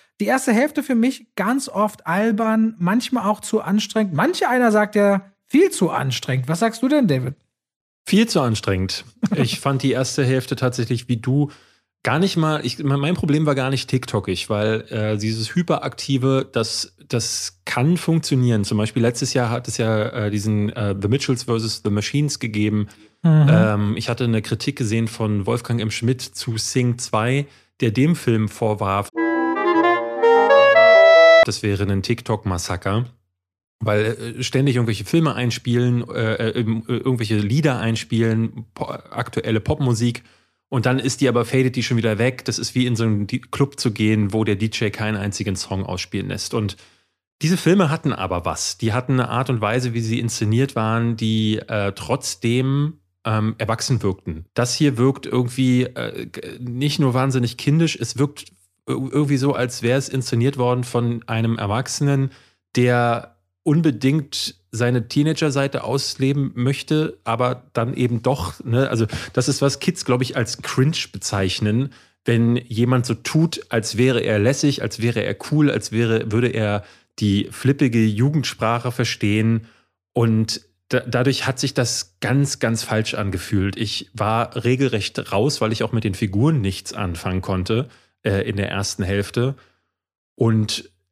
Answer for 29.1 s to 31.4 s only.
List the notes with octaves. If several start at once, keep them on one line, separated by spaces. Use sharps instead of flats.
A#2 E4
C4
G#3 G4
F4
A#2 E4
F4
A#2
C4
A#4
G#3
C#5
A#2
A#3 E5
G3
E3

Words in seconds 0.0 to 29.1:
Die erste Hälfte für mich ganz oft albern, manchmal auch zu anstrengend. Manche einer sagt ja, viel zu anstrengend. Was sagst du denn, David? Viel zu anstrengend. Ich fand die erste Hälfte tatsächlich wie du gar nicht mal, ich, mein Problem war gar nicht TikTokig, weil äh, dieses Hyperaktive, das, das kann funktionieren. Zum Beispiel letztes Jahr hat es ja äh, diesen äh, The Mitchells vs. The Machines gegeben. Ähm, ich hatte eine Kritik gesehen von Wolfgang M. Schmidt zu Sing 2, der dem Film vorwarf,